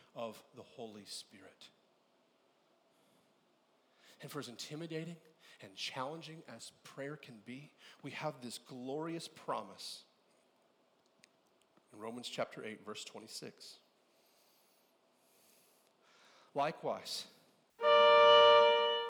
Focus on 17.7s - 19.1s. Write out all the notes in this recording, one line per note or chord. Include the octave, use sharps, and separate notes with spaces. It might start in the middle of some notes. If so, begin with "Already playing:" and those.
A#4 D5